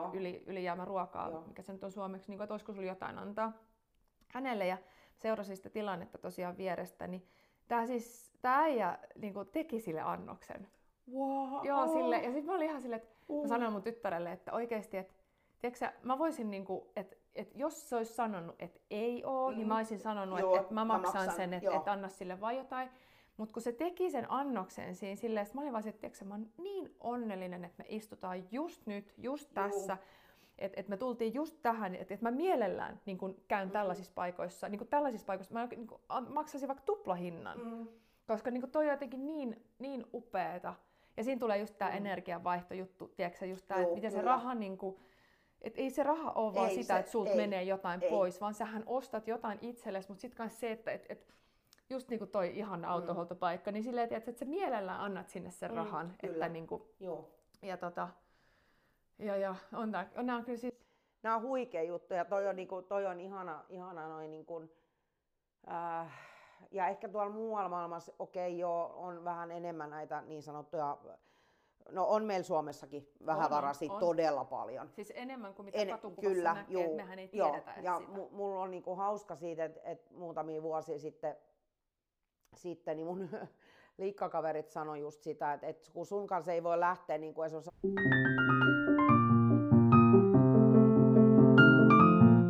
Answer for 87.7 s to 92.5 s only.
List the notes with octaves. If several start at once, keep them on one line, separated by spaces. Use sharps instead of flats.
G3
A#6
C3
A6
C3 G6
F6
C3 D#6
F6
D4
D4
C6
A#2 D6
A#2
D4
A#2
A#2 D#6
G3
C3
A3
A3
C3
A3
C3
D#3 F6
A3
D6
F3 D#6
A#2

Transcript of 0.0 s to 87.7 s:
yli, ylijäämäruokaa, Joo. mikä se nyt on suomeksi, niin kuin, että olisiko sulla jotain antaa hänelle. Ja seurasi sitä tilannetta tosiaan vierestä, niin tämä siis, tämä äijä niin kuin teki sille annoksen. Wow. Joo, sille, ja sitten mä olin ihan silleen, että uh. mä sanoin mun tyttärelle, että oikeasti, että tiedätkö, mä voisin, niin kuin, että, että jos se olisi sanonut, että ei oo, mm. niin mä olisin sanonut, Joo, että, että mä maksan, mä maksan sen, että, että anna sille vaan jotain. Mutta kun se teki sen annoksen siinä silleen, että mä olin vaan että mä oon niin onnellinen, että me istutaan just nyt, just tässä. Että et me tultiin just tähän, että et mä mielellään niin kun käyn mm. tällaisissa paikoissa, niin tällaisissa paikoissa, mä niin kun, maksaisin vaikka tuplahinnan. Mm. Koska niin toi on jotenkin niin, niin upeeta. Ja siinä tulee just tämä mm. energiavaihtojuttu, tiedätkö just tämä, että miten se raha niin kun, et ei se raha ole vaan ei sitä, se, että sulta menee jotain ei. pois, vaan sähän ostat jotain itsellesi, mutta sitten se, että et, et, just niin kuin toi ihan mm. autohuoltopaikka, niin silleen, että, että sä mielellään annat sinne sen mm, rahan. Kyllä. Että niin kuin, Joo. Ja, tota, ja, ja on, tää, on nämä kyllä siis... Nämä on huikea juttu ja toi on, niin kuin, toi on ihana, ihana noin niin kuin, äh, ja ehkä tuolla muualla maailmassa, okei okay, joo, on vähän enemmän näitä niin sanottuja No on meillä Suomessakin vähävaraisia todella paljon. Siis enemmän kuin mitä en, katukuvassa kyllä, näkee, juu, mehän ei tiedetä joo, ja sitä. mulla on niinku hauska siitä, että, että muutamia vuosia sitten sitten niin mun liikkakaverit sanoi just sitä, että, että kun sun kanssa ei voi lähteä, niin kuin esimerkiksi